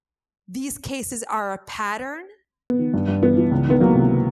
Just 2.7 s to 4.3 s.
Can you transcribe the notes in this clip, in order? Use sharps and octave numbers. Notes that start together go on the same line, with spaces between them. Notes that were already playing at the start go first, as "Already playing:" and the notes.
Already playing: B3
D#3
G2
G2
E3 B3
E3
C#2
D#3 B3
F#3 A#3
C3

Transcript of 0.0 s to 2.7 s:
these cases are a pattern